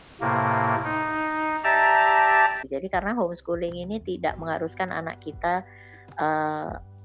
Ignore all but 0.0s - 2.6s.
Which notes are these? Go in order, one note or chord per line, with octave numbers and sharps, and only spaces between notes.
A2 C3 A#3
D#4
G4 D5 E5 A5 A#5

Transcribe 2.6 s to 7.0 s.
Jadi karena homeschooling ini tidak mengharuskan anak kita uh,